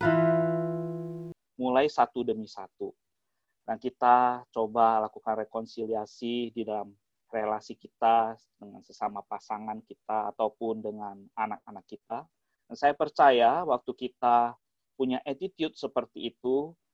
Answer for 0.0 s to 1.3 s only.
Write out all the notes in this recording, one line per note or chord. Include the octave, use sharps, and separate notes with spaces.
E3 F4 B4